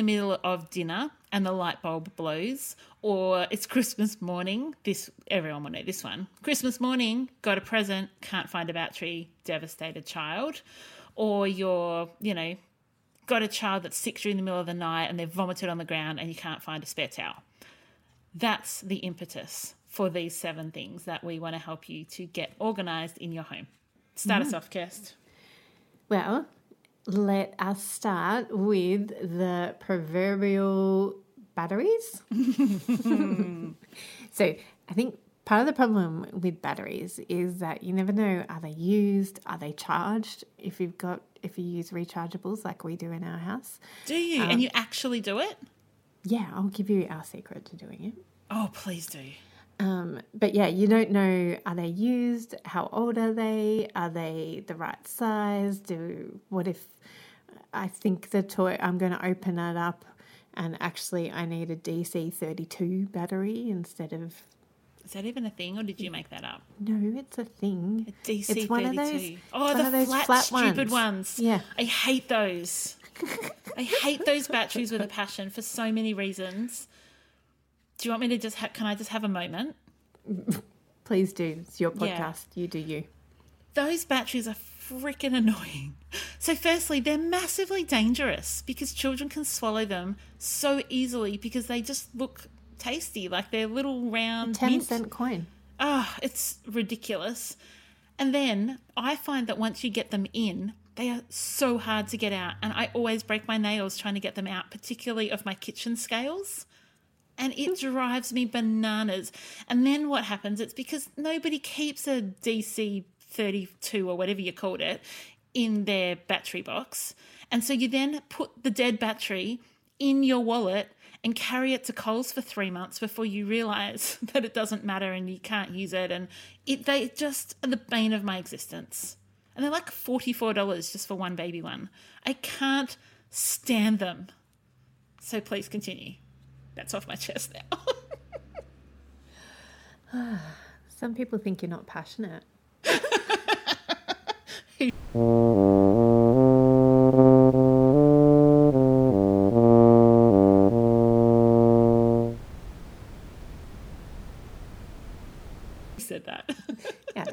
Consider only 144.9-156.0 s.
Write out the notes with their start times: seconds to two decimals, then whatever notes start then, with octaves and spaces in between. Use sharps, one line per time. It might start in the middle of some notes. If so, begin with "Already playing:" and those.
145.15 A#2
145.54 G2
145.94 A#2
146.34 C3
147.13 C3
147.53 C3
147.93 D3
148.72 C3
149.12 G2
149.51 A#2
150.31 G2
150.71 A#2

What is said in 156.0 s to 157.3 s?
said that? Yeah,